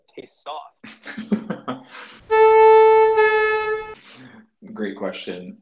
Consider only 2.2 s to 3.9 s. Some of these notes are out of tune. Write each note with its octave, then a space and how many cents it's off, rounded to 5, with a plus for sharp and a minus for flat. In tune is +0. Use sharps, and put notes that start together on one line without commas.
A4 +0
A4 -35